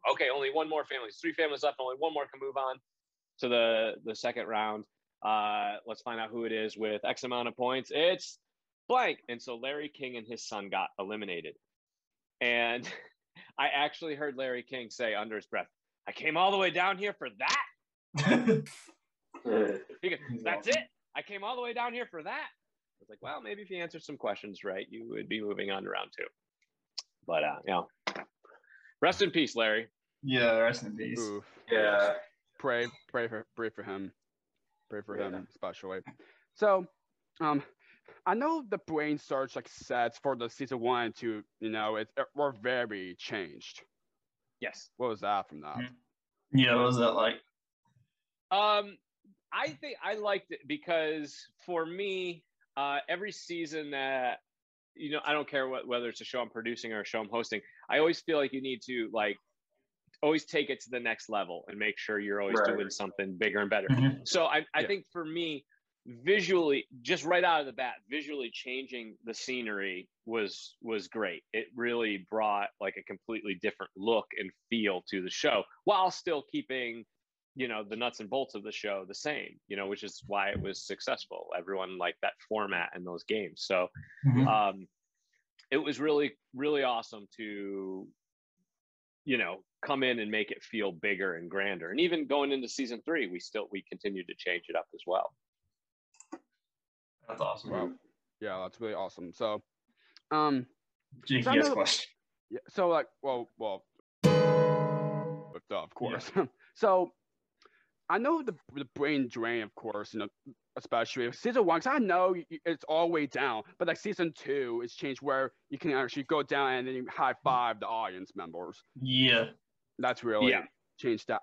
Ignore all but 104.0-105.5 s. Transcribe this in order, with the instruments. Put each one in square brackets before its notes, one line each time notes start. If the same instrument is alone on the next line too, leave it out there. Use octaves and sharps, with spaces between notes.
[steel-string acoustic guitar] D3 D#3 G#3 G#4 B4